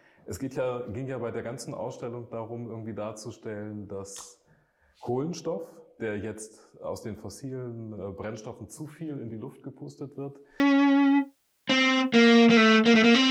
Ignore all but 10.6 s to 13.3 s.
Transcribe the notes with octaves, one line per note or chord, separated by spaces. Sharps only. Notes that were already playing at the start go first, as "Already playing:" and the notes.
Already playing: C#4
C4
A#3
A#3
A3
A#3
A3
A#3
C4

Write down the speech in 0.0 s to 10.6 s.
Es geht ja, ging ja bei der ganzen Ausstellung darum, irgendwie darzustellen, dass Kohlenstoff, der jetzt aus den fossilen äh, Brennstoffen zu viel in die Luft gepustet wird,